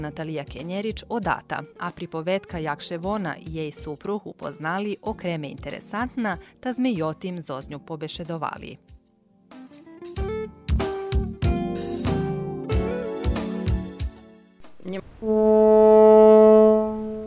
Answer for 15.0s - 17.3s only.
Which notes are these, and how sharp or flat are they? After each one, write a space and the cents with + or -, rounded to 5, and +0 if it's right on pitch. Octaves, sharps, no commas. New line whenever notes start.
A3 -30